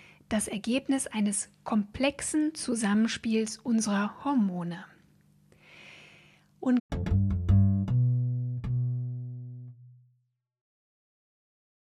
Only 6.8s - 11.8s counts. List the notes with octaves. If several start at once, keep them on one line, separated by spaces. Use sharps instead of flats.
F2
F2
G2
F2
G2
B2
B2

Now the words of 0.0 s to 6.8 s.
das Ergebnis eines komplexen Zusammenspiels unserer Hormone. Und